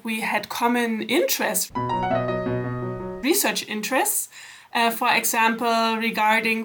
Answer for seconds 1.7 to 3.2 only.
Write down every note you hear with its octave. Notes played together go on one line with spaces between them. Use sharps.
B2 B5
F#3 A#5
F#5
B2 D#5 E5
F#3 D#5
B2
B2
F#3
F#3